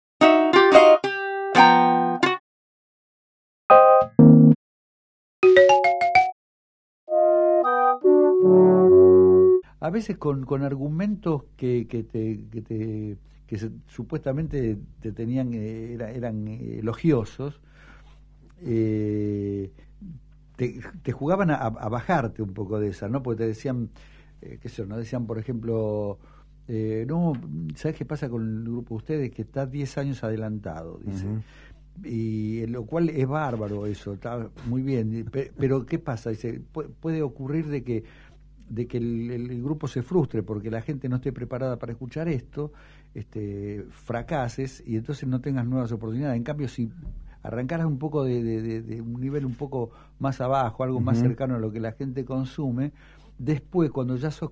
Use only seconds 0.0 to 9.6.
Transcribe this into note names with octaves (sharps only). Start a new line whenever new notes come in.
D#4 F#4 E5
F4 G4
D#4 F4 F#4 D#5 F5
G4
F3 B3 G#4 G5 A#5
F4 F#4
C5 D#5 G5 D#6
D#3 A#3 C4
F#4
C#5
G#5
F5
F5
F#5
F4 D#5
B3 G5 D#6
D4 F#4
A2 D3 F#3
F#2